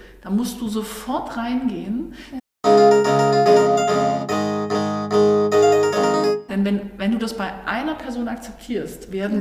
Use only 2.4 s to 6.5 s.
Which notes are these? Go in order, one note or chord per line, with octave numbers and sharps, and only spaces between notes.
C#2 C#3 G#3 D#4
F4
A#4
C#2 C#3 G#3 A#4
A#4
F4
F2 C#3 F3 G#3 G#4
A#4
F5
F2 C#3 F3 G#3
G#2 D#3 G#3 D#5
G#2 D#3 G#3
G#2 D#3 G#3
G#2 D#3 G#3 D#5
F5
D#5
A#4
F2 D#3 G#3 C#5
A#4
D#4
G#4